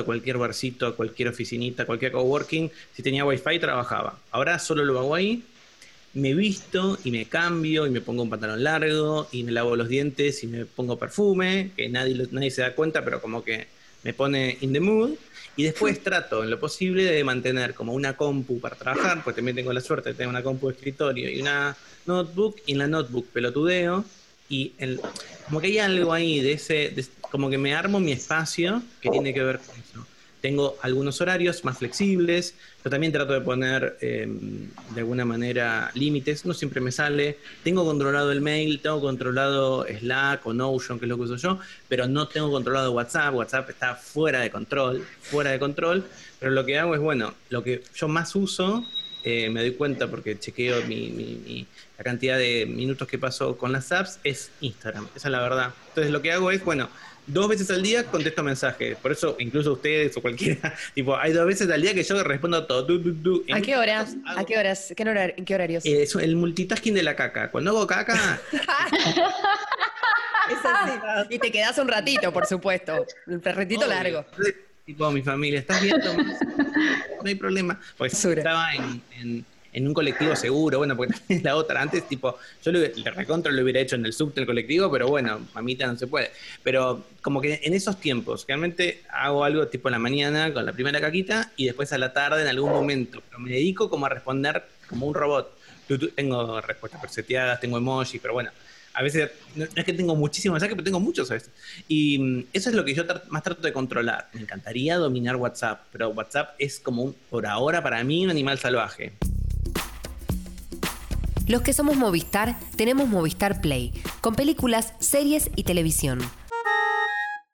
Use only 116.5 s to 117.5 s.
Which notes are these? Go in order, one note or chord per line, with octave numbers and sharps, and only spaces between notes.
A#4
G#4 A4 A#6
G#5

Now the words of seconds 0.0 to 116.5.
a cualquier barcito, a cualquier oficinita, a cualquier coworking, si tenía wifi trabajaba. Ahora solo lo hago ahí, me visto y me cambio y me pongo un pantalón largo y me lavo los dientes y me pongo perfume, que nadie, nadie se da cuenta, pero como que me pone in the mood. Y después trato en lo posible de mantener como una compu para trabajar, pues también tengo la suerte de tener una compu de escritorio y una notebook, y en la notebook pelotudeo, y el- como que hay algo ahí de ese, de- como que me armo mi espacio que tiene que ver con eso. Tengo algunos horarios más flexibles, pero también trato de poner eh, de alguna manera límites, no siempre me sale. Tengo controlado el mail, tengo controlado Slack o Notion, que es lo que uso yo, pero no tengo controlado WhatsApp. WhatsApp está fuera de control, fuera de control. Pero lo que hago es, bueno, lo que yo más uso, eh, me doy cuenta porque chequeo mi, mi- mi- la cantidad de minutos que paso con las apps, es Instagram. Esa es la verdad. Entonces lo que hago es, bueno, dos veces al día contesto mensajes. Por eso, incluso ustedes o cualquiera, tipo, hay dos veces al día que yo respondo a todo. Du, du, du. ¿A qué horas? ¿A qué horas? ¿Qué horar- ¿En qué horarios? Eh, eso, el multitasking de la caca. Cuando hago caca, Es así. Y te quedas un ratito, por supuesto. Un ratito Obvio. largo. Tipo, mi familia, ¿estás Tomás? No hay problema. Pues Basura. estaba en, en- en un colectivo seguro, bueno, porque es la otra. Antes, tipo, yo le, le recontra lo hubiera hecho en el subte del colectivo, pero bueno, mamita no se puede. Pero como que en esos tiempos, realmente hago algo tipo en la mañana con la primera caquita y después a la tarde en algún momento. Pero me dedico como a responder como un robot. Tengo respuestas preseteadas, tengo emoji, pero bueno. A veces, no, es que tengo muchísimos mensajes, pero tengo muchos a veces. Y mm, eso es lo que yo más trato de controlar. Me encantaría dominar WhatsApp, pero WhatsApp es como, un, por ahora, para mí, un animal salvaje. Los que somos Movistar tenemos Movistar Play, con películas, series y televisión.